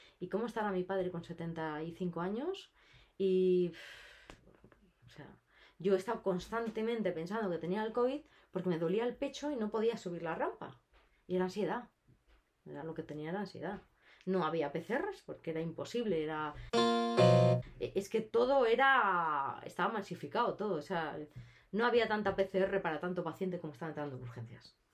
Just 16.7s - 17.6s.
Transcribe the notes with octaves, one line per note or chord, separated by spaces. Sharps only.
A#3 F4
B2 F3 F#3